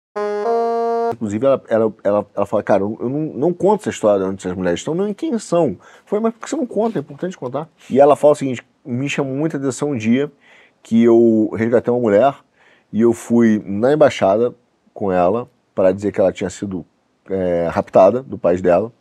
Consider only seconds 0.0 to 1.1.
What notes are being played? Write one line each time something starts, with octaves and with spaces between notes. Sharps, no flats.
G#3
A#3